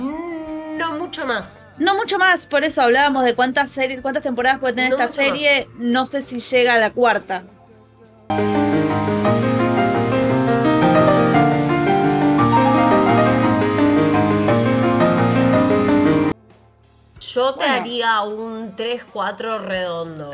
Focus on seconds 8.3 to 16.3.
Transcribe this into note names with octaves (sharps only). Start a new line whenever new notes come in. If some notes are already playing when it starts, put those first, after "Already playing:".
Already playing: G#2 G5
G#3
D4
D#3
G#2
G#3
A#2 D#5
C4
F4
G3 F5
A#2
C4
C3
A#3
D#4
F3 G5
C3 D#5
D5
A#3
D3 F5
D4
F4
G3 G5
D3
D4
A#2 D6
A#5
C4
G#5
D#4 F5
G3 D#5
A#2 F5
D#5
C4
G#2
G#3
D4
D#3
G#2
G#3
A#2 D5
C4
F4
F3 D#5
A#2
C4
G2 D#5
G#3
D4
D#3